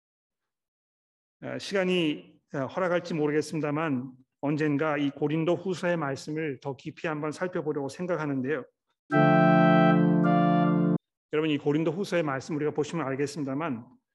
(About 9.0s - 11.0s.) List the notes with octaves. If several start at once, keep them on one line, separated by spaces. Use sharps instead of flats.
D3 F3 A3 E5 G5
D5 F5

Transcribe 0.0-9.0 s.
아, 시간이 아, 허락할지 모르겠습니다만 언젠가 이 고린도 후서의 말씀을 더 깊이 한번 살펴보려고 생각하는데요.